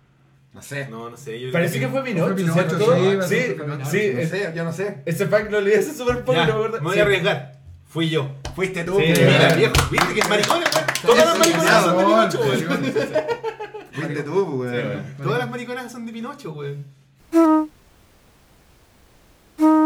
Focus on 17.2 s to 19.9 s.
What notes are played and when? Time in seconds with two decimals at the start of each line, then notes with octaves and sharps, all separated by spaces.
17.33 E4
17.45 D#4
19.60 D#4